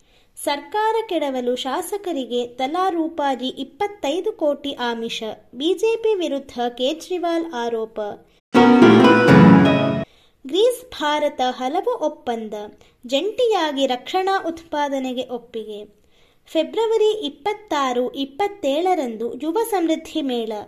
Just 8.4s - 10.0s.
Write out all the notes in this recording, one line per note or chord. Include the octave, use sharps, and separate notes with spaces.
B3 C#4 F#4 A#4
A#2 A3 E4 F4 G4
C4 B4
F#2 A2 C#3 E3
D#5 E5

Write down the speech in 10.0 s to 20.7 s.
ಗ್ರೀಸ್ ಭಾರತ ಹಲವು ಒಪ್ಪಂದ. ಜಂಟಿಯಾಗಿ ರಕ್ಷಣಾ ಉತ್ಪಾದನೆಗೆ ಒಪ್ಪಿಗೆ. ಫೆಬ್ರವರಿ ಇಪ್ಪತ್ತಾರು, ಇಪ್ಪತ್ತೇಳರಂದು ಯುವ ಸಮೃದ್ಧಿ ಮೇಳ.